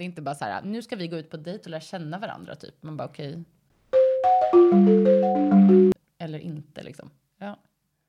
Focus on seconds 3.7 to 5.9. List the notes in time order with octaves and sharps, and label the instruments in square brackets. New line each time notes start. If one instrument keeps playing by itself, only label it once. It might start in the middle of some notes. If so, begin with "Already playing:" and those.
[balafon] C5
F#5
D#5
F4
G3
A4
C5
F#5
D4
G3
F#4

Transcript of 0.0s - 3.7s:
Det är inte bara så här, nu ska vi gå ut på dejt och lära känna varandra typ. Man bara okej,